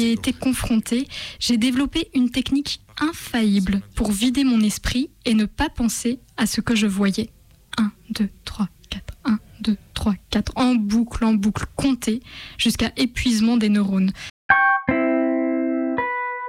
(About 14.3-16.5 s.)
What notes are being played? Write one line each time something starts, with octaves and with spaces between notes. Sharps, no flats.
G5 C#6
C4 E4
B4